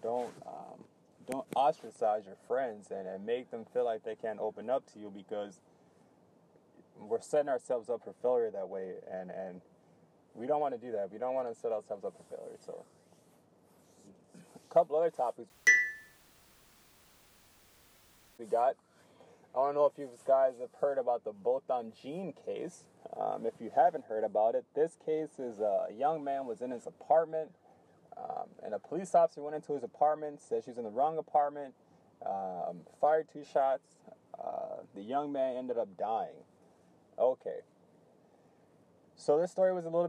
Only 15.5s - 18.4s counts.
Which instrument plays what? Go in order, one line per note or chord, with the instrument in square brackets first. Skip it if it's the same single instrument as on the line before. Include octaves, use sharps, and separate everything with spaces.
[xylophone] A6 B6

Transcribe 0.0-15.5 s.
don't um, don't ostracize your friends and, and make them feel like they can't open up to you because we're setting ourselves up for failure that way and and we don't want to do that. We don't want to set ourselves up for failure so. A couple other topics